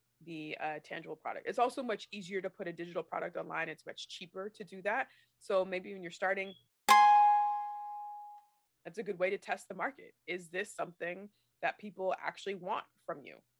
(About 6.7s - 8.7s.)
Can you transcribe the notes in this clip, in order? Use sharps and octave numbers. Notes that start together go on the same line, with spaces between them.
G#5 C6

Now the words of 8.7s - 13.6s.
that's a good way to test the market. Is this something that people actually want from you?